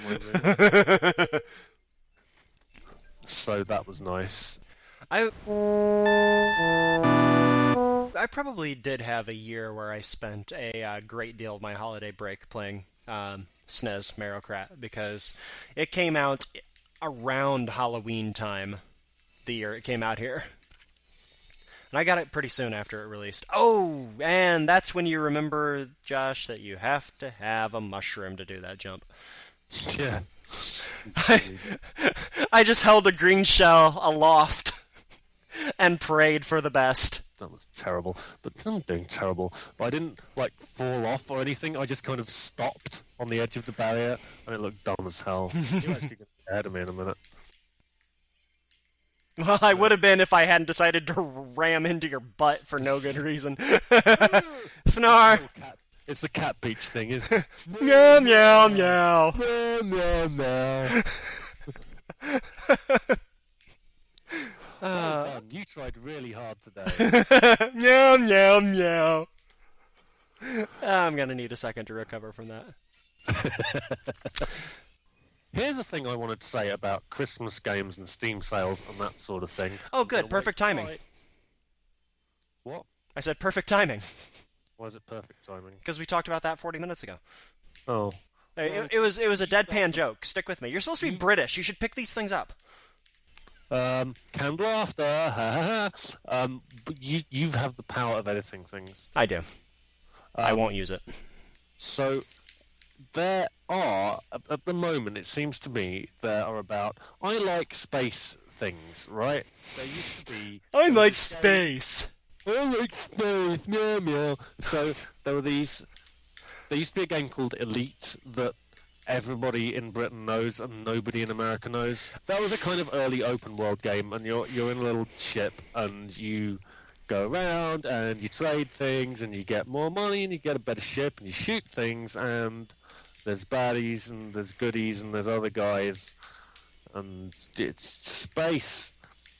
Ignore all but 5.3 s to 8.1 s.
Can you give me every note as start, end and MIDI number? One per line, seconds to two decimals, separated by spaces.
5.49 6.50 56
6.06 6.96 81
6.58 7.54 52
7.04 7.74 47
7.04 7.74 62
7.74 8.04 59